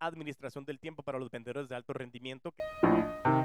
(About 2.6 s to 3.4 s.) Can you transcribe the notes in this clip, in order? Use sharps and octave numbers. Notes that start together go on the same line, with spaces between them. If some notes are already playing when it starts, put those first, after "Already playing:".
Already playing: D#5
A#1 A2 F3
C3 D#3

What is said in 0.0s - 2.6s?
administración del tiempo para los vendedores de alto rendimiento que